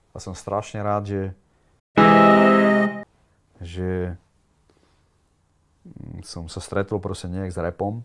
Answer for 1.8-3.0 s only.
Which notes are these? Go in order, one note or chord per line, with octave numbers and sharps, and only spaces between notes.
C3 E3 G#3 D#5 E5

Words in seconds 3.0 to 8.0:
že som sa stretol proste nejak s repom